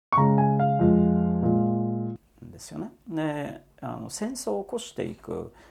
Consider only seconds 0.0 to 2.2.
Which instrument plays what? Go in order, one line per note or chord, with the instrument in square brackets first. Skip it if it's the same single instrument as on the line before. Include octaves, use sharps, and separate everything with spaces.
[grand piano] C#6
C#3 G#3 A#5
G#5
F5
F2 F3 G#3
A#2 G#3